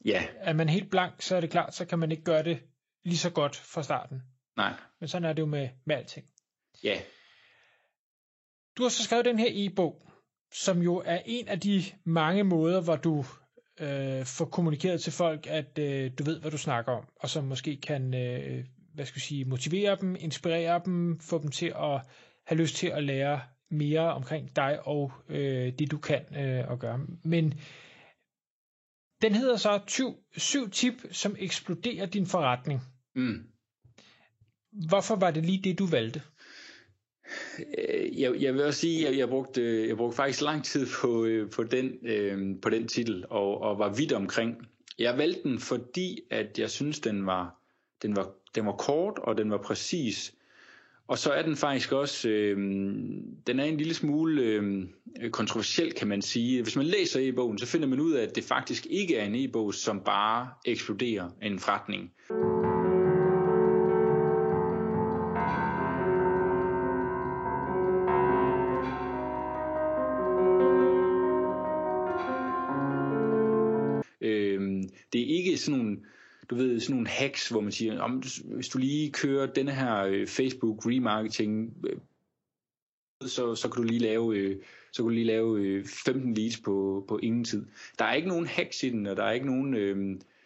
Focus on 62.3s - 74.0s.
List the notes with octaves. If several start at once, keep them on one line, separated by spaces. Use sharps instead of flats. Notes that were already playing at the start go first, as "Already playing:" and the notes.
Already playing: F#3 A3
F2
F2
F#3
D#3
F#3
A3
D#3
A3
D#3
A3
F2
A3
F2
F2
C#2
C#2
C3
F#3
C#2
C3
C3
C4
C3
C3
C#2
F#3
F#3
C#2
C3
C#2
C4
F#4
D#4
D#4
D#4
D#4
C4
F#3
F#3
C4
C4
C4
D#4
F#3
D#4
F#4
F4
C4
F4
C#3
F4
A3
A3
F4
C#3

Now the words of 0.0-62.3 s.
Ja. Er man helt blank, så er det klart, så kan man ikke gøre det lige så godt fra starten. Nej. Men sådan er det jo med, med alting. Ja. Du har så skrevet den her e-bog, som jo er en af de mange måder, hvor du øh, får kommunikeret til folk, at øh, du ved, hvad du snakker om, og som måske kan øh, hvad skal jeg sige, motivere dem, inspirere dem, få dem til at have lyst til at lære mere omkring dig og øh, det du kan øh, at gøre. Men den hedder så syv, syv tip, som eksploderer din forretning. Mm. Hvorfor var det lige det, du valgte? Øh, jeg, jeg vil også sige, at jeg, jeg, brugte, jeg brugte faktisk lang tid på, øh, på den, øh, på den titel og, og var vidt omkring. Jeg valgte den, fordi at jeg synes, den var, den var, den var kort og den var præcis. Og så er den faktisk også, øh, den er en lille smule øh, kontroversiel, kan man sige. Hvis man læser e-bogen, så finder man ud af, at det faktisk ikke er en e-bog, som bare eksploderer en forretning.